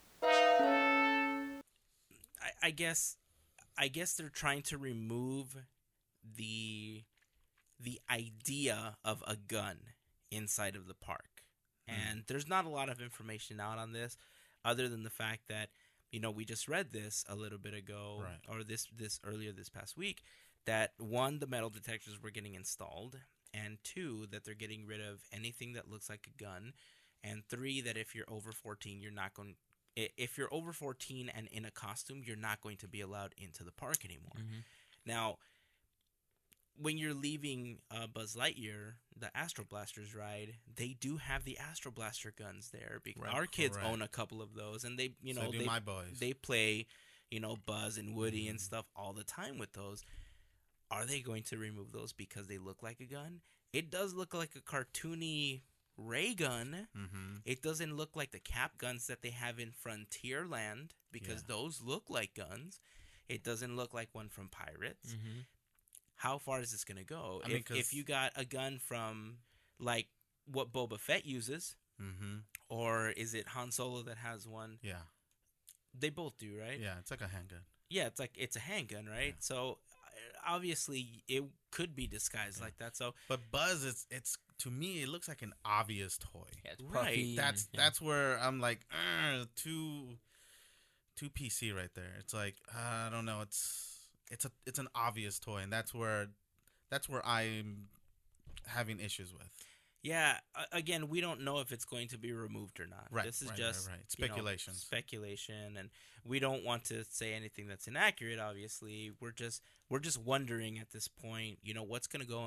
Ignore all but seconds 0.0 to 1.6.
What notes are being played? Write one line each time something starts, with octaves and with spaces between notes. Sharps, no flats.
D#4 B4 E5 F5
C#4 A4 C#5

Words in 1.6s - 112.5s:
I, I guess, I guess they're trying to remove the the idea of a gun inside of the park, hmm. and there's not a lot of information out on this, other than the fact that you know we just read this a little bit ago, Right. or this this earlier this past week, that one the metal detectors were getting installed, and two that they're getting rid of anything that looks like a gun, and three that if you're over 14, you're not going. If you're over 14 and in a costume, you're not going to be allowed into the park anymore. Mm-hmm. Now, when you're leaving uh, Buzz Lightyear, the Astro Blasters ride, they do have the Astro Blaster guns there. Because Right, our kids correct. own a couple of those, and they, you know, do they, my boys. they play, you know, Buzz and Woody and stuff all the time with those. Are they going to remove those because they look like a gun? It does look like a cartoony ray gun. Mm-hmm. It doesn't look like the cap guns that they have in Frontierland because Yeah. those look like guns. It doesn't look like one from Pirates. Mm-hmm. How far is this going to go? I mean, if, if you got a gun from like what Boba Fett uses, Mm-hmm. or is it Han Solo that has one? Yeah. They both do, right? Yeah. It's like a handgun. Yeah, it's like it's a handgun, right? So uh, obviously it could be disguised like that. So But Buzz, it's it's to me, it looks like an obvious toy. Yeah, it's Right, puffy. and- That's yeah. that's where I'm like, "Ugh, too too PC right there. It's like I don't know. It's it's a it's an obvious toy, and that's where that's where I'm having issues with. Yeah, again, we don't know if it's going to be removed or not. Right, This is right, just right, right. you know, speculation, and we don't want to say anything that's inaccurate. Obviously, we're just we're just wondering at this point, you know, what's going to go